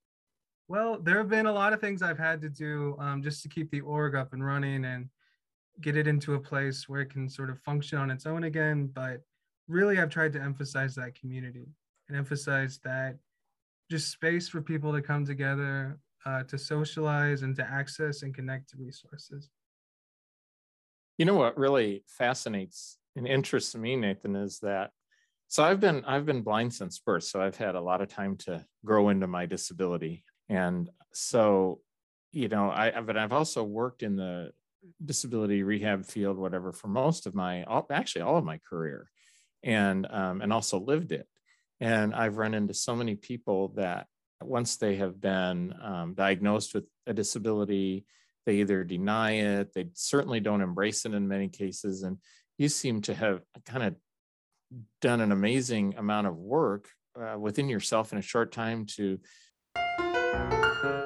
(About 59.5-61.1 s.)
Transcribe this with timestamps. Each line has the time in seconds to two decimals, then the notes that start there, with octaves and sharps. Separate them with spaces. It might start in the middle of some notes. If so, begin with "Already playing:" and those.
59.76 F5
59.98 F4
60.14 B4
60.33 B1
60.51 A4
60.63 F6
60.83 C#3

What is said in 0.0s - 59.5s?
well, there have been a lot of things I've had to do um, just to keep the org up and running and get it into a place where it can sort of function on its own again. But really, I've tried to emphasize that community and emphasize that just space for people to come together, uh, to socialize, and to access and connect to resources. You know what really fascinates and interests me, Nathan, is that so I've been I've been blind since birth, so I've had a lot of time to grow into my disability. And so, you know, I, but I've also worked in the disability rehab field, whatever, for most of my, actually all of my career and, um, and also lived it. And I've run into so many people that once they have been um, diagnosed with a disability, they either deny it, they certainly don't embrace it in many cases. And you seem to have kind of done an amazing amount of work uh, within yourself in a short time to